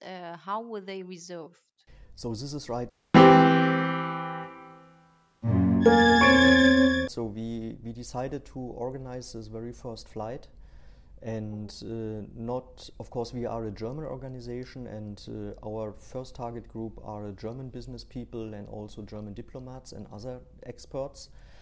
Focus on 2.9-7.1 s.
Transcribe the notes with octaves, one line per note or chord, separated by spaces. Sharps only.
E3 C4 G4
F#2 A#2
E2 A#3 G#5 G#6 A6
C4 C5 C#5 C#6 D7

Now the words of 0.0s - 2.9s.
Uh, how were they resolved? So, this is right.